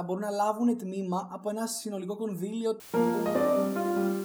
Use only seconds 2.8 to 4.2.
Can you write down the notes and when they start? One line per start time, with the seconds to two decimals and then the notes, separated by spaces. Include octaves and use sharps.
2.93 F3 A#3 A#4
3.14 G#3
3.26 D#5
3.35 C4 D4 D5
3.56 G3
3.76 F4
3.96 G3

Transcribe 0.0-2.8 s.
μπορούν να λάβουν τμήμα από ένα συνολικό κονδύλιο